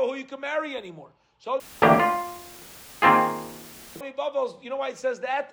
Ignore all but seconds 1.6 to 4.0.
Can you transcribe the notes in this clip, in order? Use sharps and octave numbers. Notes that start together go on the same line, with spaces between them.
A1 D2 A2 A#3 G4
F4
D#3 A#3 C4 F4 G#4